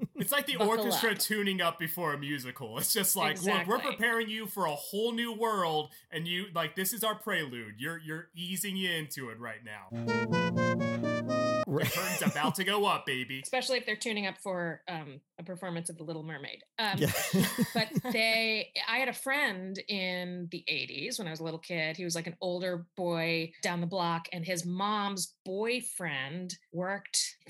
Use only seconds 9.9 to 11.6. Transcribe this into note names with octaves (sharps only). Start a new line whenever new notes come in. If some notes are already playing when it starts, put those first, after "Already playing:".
Already playing: A#2
A3 A#4
F3 B4
A#2 C5
A#2 C#5
D#4 D5
C4 D#5